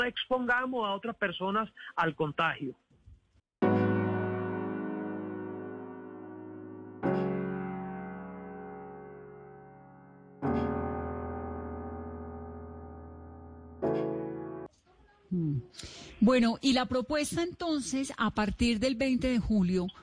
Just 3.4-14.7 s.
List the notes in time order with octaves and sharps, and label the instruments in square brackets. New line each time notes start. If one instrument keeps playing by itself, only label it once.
[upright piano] G#1 G#2 F#3 B3 F#4
C#2 C#3 F#3
E1 D#2 C#3
C#3 E3 A3 C#4 F#4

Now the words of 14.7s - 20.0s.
Mm. Bueno, y la propuesta entonces a partir del 20 de julio